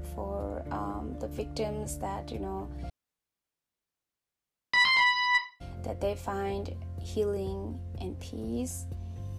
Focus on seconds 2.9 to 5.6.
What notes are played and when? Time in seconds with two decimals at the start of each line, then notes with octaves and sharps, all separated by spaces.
4.74 B5
4.85 C6
4.97 B5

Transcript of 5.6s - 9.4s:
that they find healing and peace.